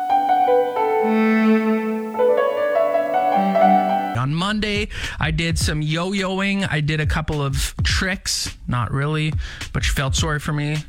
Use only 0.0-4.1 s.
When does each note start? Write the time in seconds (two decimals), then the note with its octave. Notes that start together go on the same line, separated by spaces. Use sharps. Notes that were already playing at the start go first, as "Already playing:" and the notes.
Already playing: F#5
0.10 G5
0.29 F#5
0.48 B4
0.76 A4
1.04 A3
2.14 A4
2.19 B4
2.29 D5
2.37 C#5
2.57 D5
2.75 E5
2.94 E5
3.14 F#5
3.32 G3 G5
3.55 E5
3.61 F#5
3.89 G5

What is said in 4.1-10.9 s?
On Monday, I did some yo yoing. I did a couple of tricks. Not really, but she felt sorry for me.